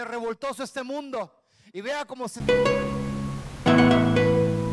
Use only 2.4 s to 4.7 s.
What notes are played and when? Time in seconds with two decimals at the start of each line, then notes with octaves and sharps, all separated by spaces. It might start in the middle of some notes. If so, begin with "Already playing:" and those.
Already playing: C#2
2.49 B4
2.65 C#5
3.66 A2 E3 B3 E5
3.78 F#5
3.91 E5
4.16 B4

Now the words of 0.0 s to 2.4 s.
revoltoso este mundo. Y vea cómo se